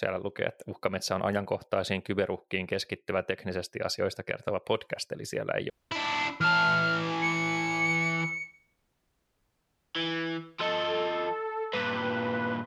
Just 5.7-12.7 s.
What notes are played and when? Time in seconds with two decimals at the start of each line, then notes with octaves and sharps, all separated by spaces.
5.92 D4 E4
6.41 E3 A5 F6
7.22 C#7
9.96 E3
10.60 F3 A4 D#5
11.73 G2 A#2 B4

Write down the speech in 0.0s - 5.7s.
siellä lukee, että uhkametsä on ajankohtaisiin kyberuhkiin keskittyvä teknisesti asioista kertova podcast, eli siellä ei